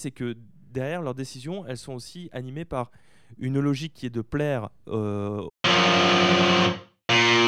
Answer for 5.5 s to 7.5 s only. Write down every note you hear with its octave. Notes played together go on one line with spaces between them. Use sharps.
F#2 F3
A#2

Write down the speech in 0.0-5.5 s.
c'est que derrière leurs décisions, elles sont aussi animées par une logique qui est de plaire euh,